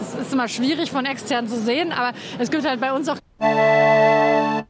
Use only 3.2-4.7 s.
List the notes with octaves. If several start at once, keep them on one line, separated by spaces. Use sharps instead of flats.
D3 A3 E5 A5
E5